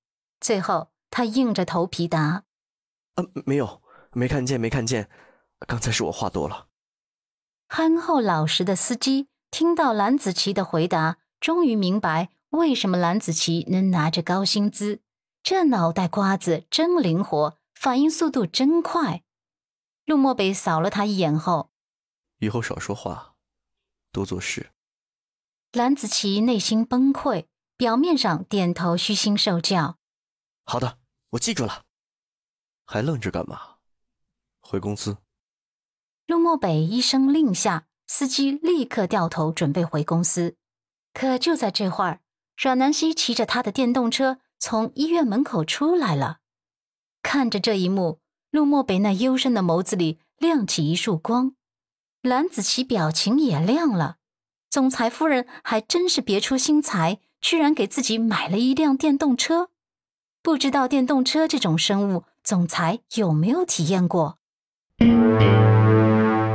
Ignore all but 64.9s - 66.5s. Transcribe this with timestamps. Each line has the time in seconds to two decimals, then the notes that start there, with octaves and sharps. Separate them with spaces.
65.01 A2 A#3
65.40 G2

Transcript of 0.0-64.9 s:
最后，他硬着头皮答：“啊，没有，没看见，没看见。”刚才是我话多了。憨厚老实的司机听到蓝子琪的回答，终于明白为什么蓝子琪能拿着高薪资。这脑袋瓜子真灵活，反应速度真快。陆漠北扫了他一眼后，以后少说话，多做事。蓝子琪内心崩溃，表面上点头虚心受教。好的，我记住了。还愣着干嘛？回公司。陆漠北一声令下，司机立刻掉头准备回公司。可就在这会儿，阮南希骑着他的电动车从医院门口出来了。看着这一幕，陆漠北那幽深的眸子里亮起一束光。蓝子琪表情也亮了。总裁夫人还真是别出心裁，居然给自己买了一辆电动车。不知道电动车这种生物，总裁有没有体验过？